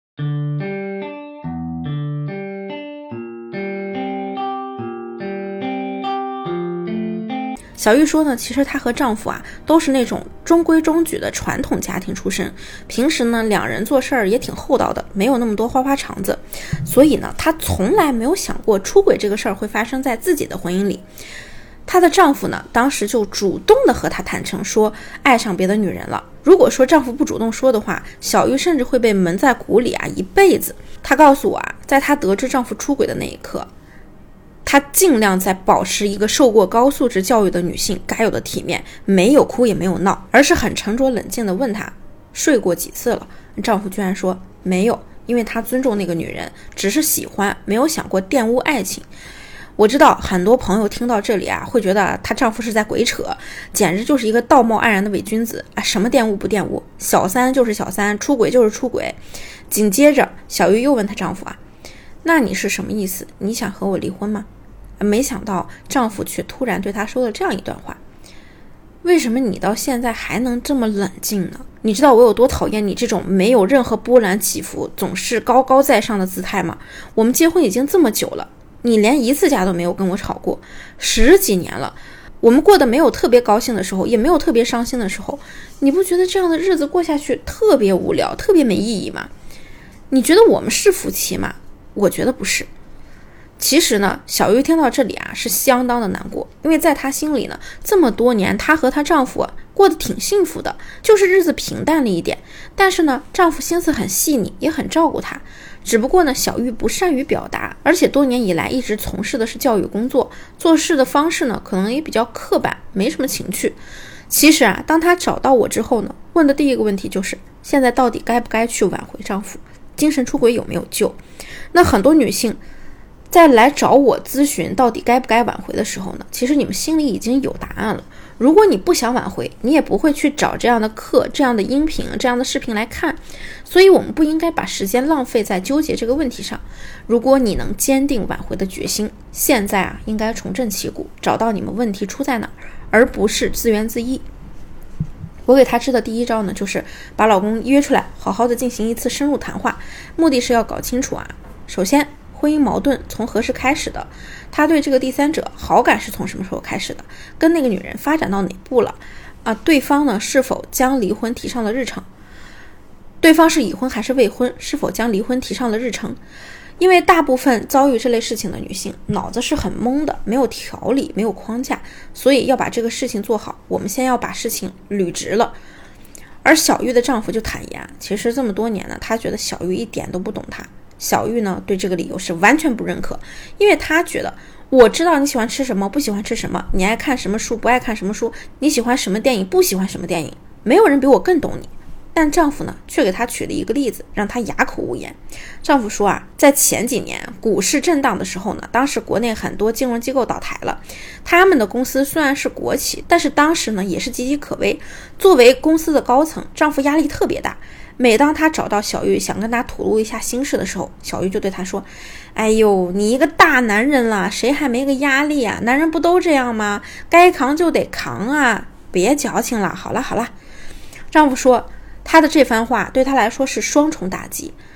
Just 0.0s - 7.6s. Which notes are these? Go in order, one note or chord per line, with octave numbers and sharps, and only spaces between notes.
D3
G3
D4
E2
D3
G3
D4
A#2
G3
C4
G4
A#2
G3
C4
G4
F3
A3
C4